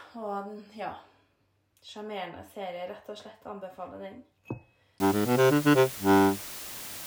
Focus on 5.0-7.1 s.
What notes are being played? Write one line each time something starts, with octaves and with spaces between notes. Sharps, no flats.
G2
G#2
B2
C3
D3
D3
C3
G2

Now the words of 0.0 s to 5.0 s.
Og ja Sjarmerende serie. Rett og slett anbefaler den.